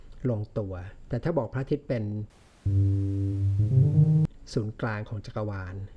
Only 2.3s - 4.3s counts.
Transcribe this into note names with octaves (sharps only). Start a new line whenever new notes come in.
G2
G#2
C3
D3
D#3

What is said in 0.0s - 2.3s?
ลงตัวแต่ถ้าบอกพระอาทิตย์เป็น